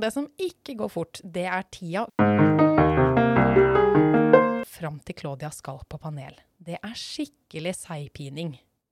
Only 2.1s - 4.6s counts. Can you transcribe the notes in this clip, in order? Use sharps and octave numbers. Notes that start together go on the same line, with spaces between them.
G#2
D#3
D#4
D#2
C3
A#3
C2
G3
G#4
D#3
A#3
C5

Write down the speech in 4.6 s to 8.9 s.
fram til Claudia skal på panel. Det er skikkelig seigpining.